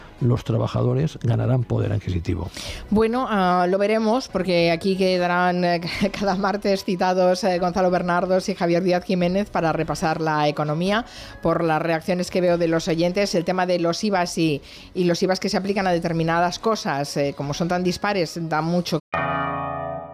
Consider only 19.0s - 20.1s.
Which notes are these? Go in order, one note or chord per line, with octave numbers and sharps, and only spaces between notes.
E2 C#3 D5 D#5